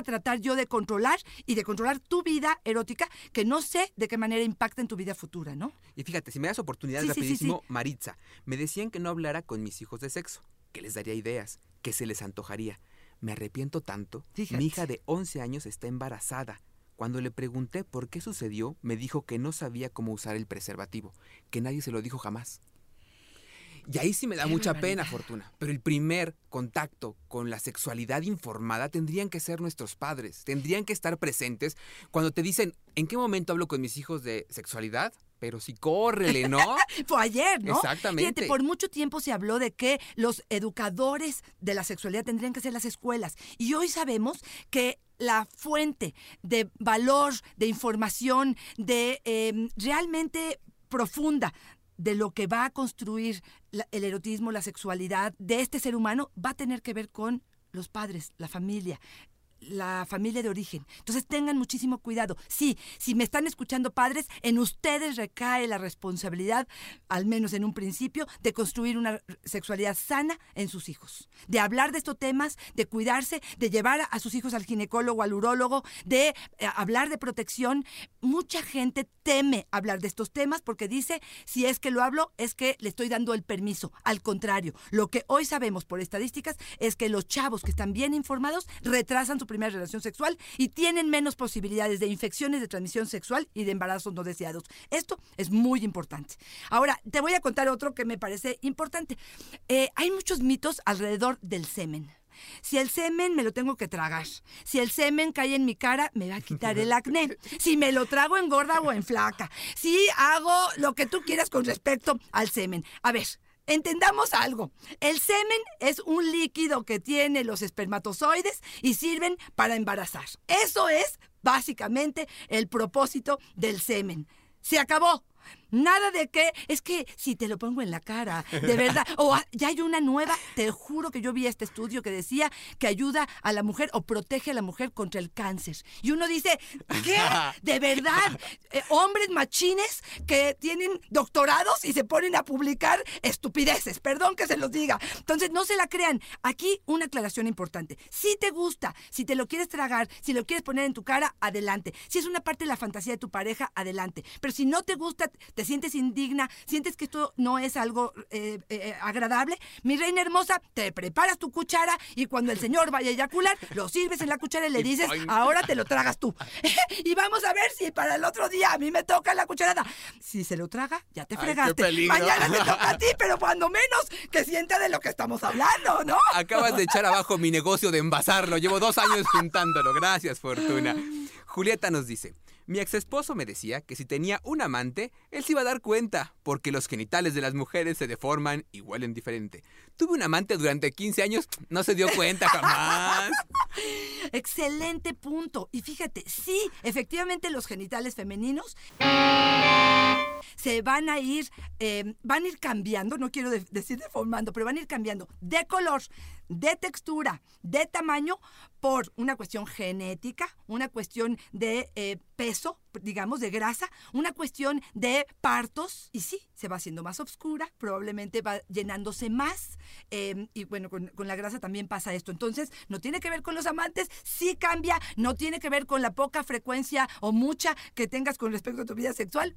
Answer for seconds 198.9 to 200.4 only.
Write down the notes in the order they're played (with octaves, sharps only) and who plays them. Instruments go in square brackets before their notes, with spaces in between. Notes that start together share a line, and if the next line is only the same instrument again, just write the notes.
[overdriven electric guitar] C4 G#4 [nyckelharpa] C#4
[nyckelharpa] D5 C6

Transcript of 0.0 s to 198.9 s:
tratar yo de controlar y de controlar tu vida erótica que no sé de qué manera impacta en tu vida futura, ¿no? Y fíjate, si me das oportunidad Sí, sí, sí, rapidísimo, sí. Maritza, me decían que no hablara con mis hijos de sexo, que les daría ideas, que se les antojaría. Me arrepiento tanto. Fíjate. Mi hija de 11 años está embarazada. Cuando le pregunté por qué sucedió, me dijo que no sabía cómo usar el preservativo, que nadie se lo dijo jamás. Y ahí sí me da Qué mucha barbaridad. pena, Fortuna. Pero el primer contacto con la sexualidad informada tendrían que ser nuestros padres. Tendrían que estar presentes cuando te dicen, ¿en qué momento hablo con mis hijos de sexualidad? Pero sí, córrele, ¿no? Fue ayer, ¿no? Exactamente. Fíjate, por mucho tiempo se habló de que los educadores de la sexualidad tendrían que ser las escuelas. Y hoy sabemos que la fuente de valor, de información, de eh, realmente profunda de lo que va a construir la- el erotismo, la sexualidad de este ser humano, va a tener que ver con los padres, la familia la familia de origen. Entonces tengan muchísimo cuidado. Sí, si me están escuchando padres, en ustedes recae la responsabilidad, al menos en un principio, de construir una sexualidad sana en sus hijos. De hablar de estos temas, de cuidarse, de llevar a sus hijos al ginecólogo, al urólogo, de eh, hablar de protección. Mucha gente teme hablar de estos temas porque dice, si es que lo hablo, es que le estoy dando el permiso. Al contrario, lo que hoy sabemos por estadísticas es que los chavos que están bien informados retrasan su primera relación sexual y tienen menos posibilidades de infecciones de transmisión sexual y de embarazos no deseados. Esto es muy importante. Ahora, te voy a contar otro que me parece importante. Eh, hay muchos mitos alrededor del semen. Si el semen me lo tengo que tragar. Si el semen cae en mi cara, me va a quitar el acné. Si me lo trago en gorda o en flaca. Si hago lo que tú quieras con respecto al semen. A ver, Entendamos algo. El semen es un líquido que tiene los espermatozoides y sirven para embarazar. Eso es básicamente el propósito del semen. Se acabó. Nada de que, es que si te lo pongo en la cara, de verdad. O ya hay una nueva, te juro que yo vi este estudio que decía que ayuda a la mujer o protege a la mujer contra el cáncer. Y uno dice, ¿qué? De verdad, eh, hombres machines que tienen doctorados y se ponen a publicar estupideces, perdón que se los diga. Entonces, no se la crean. Aquí una aclaración importante. Si te gusta, si te lo quieres tragar, si lo quieres poner en tu cara, adelante. Si es una parte de la fantasía de tu pareja, adelante. Pero si no te gusta, te sientes indigna, sientes que esto no es algo eh, eh, agradable, mi reina hermosa, te preparas tu cuchara y cuando el señor vaya a eyacular, lo sirves en la cuchara y le dices, ahora te lo tragas tú. y vamos a ver si para el otro día a mí me toca la cucharada. Si se lo traga, ya te fregaste. Mañana te toca a ti, pero cuando menos que sienta de lo que estamos hablando, ¿no? Acabas de echar abajo mi negocio de envasarlo. Llevo dos años juntándolo. Gracias, Fortuna. Julieta nos dice, mi ex esposo me decía que si tenía un amante, él se iba a dar cuenta, porque los genitales de las mujeres se deforman y huelen diferente. Tuve un amante durante 15 años, no se dio cuenta jamás. Excelente punto. Y fíjate, sí, efectivamente los genitales femeninos